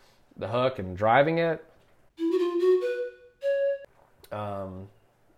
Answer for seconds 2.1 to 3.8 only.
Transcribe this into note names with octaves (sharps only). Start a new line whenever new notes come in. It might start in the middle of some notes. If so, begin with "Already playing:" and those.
E4
F#4
F4
F#4
B4
C#5